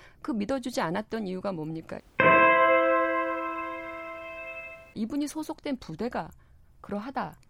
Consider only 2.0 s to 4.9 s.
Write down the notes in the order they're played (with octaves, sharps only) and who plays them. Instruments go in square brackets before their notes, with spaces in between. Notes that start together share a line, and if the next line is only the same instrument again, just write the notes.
[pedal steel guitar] E4 C5